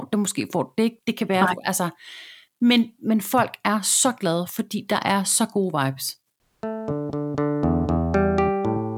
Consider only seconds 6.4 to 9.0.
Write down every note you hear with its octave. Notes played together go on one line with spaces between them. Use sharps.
A3
D3
D3
D3
E2
E2
G3
G4
A2